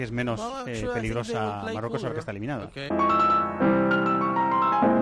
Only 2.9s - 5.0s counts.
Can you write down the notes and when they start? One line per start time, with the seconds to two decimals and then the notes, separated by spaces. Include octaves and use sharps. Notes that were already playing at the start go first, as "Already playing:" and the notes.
Already playing: F2 G#3 E4
2.99 C#6
3.09 E6
3.19 E6
3.30 E6
3.60 C3 E3 G3 C4
3.91 F6
4.06 E6
4.21 C#6
4.36 A#5
4.51 C6
4.62 E6
4.72 G#5
4.82 A#2 G#3 C4 E4